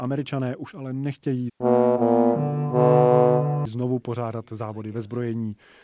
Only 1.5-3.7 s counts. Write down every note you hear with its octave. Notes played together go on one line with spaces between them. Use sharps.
B2 A#3
A#2 B3
D3
B2 D3
D3